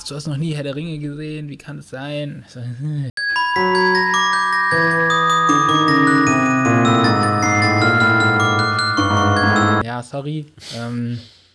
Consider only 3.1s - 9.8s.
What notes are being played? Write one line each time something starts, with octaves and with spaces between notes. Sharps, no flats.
G#6
B5
F#3 B6
G#6
A#6
D6
G6
A#6
E3 G#6
G#6
D#6
D#6
D3 D6
D#3 D6
C#3 A#6
F#6
C3 D#7
D#7
A#2 D#7
A2 E6
G#2 A6
A6
G#2 C7
A2 A6
A#2 F6
A2 F6
G#2 F6
D6
F#6
F#6
G2 C#6
G#2
C#6
G#6
G#2
A2
E6
A2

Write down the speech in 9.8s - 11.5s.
ja, sorry. Ähm,